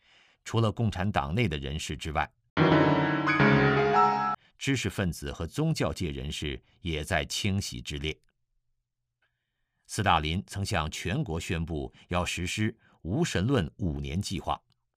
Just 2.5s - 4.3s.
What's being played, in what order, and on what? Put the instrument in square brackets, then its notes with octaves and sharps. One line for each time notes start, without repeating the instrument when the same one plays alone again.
[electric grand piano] F#2 D#3 E3 F#3
D3 C#4 D#4 E4
C6 D#6 F#6 G#6 C#7 D7
D2 C#3 G#3
G#4 F5
F#5 G#5 A#5 E6